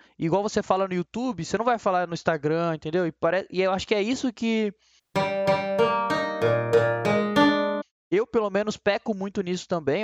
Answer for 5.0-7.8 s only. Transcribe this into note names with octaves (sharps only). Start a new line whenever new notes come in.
G3
G3
A#3
D#4
A#2
A#2
G#3
D4